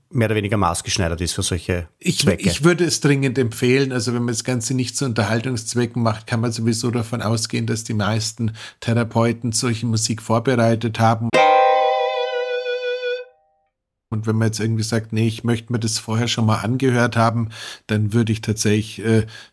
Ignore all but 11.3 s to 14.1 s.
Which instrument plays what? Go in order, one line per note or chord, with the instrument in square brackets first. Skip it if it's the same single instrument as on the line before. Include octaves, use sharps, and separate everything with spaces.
[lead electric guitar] B4 [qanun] C5 [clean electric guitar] D#5 G5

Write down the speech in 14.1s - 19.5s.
Und wenn man jetzt irgendwie sagt, nee, ich möchte mir das vorher schon mal angehört haben, dann würde ich tatsächlich äh,